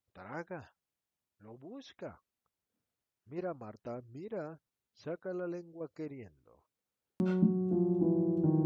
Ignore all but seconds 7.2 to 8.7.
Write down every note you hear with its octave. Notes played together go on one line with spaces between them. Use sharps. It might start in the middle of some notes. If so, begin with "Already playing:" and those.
Already playing: F#3
F#3
F3
E3
D#3